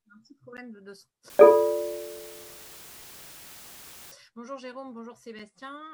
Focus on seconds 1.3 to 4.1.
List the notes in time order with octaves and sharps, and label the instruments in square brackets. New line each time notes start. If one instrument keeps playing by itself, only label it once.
[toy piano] F4 A4 D5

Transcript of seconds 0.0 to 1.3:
Un petit problème de, son.